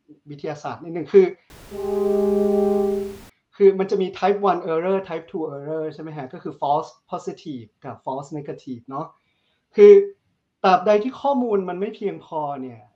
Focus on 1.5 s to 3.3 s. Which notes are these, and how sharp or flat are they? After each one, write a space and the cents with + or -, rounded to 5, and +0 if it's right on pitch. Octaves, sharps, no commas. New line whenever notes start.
G#3 +0 G4 +0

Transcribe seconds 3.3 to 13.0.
คือมันจะมี type 1 error type 2 error ใช่ไหมฮะ ก็คือ false positive กับ false negative เนาะ คือตราบใดที่ข้อมูลมันไม่เพียงพอเนี่ย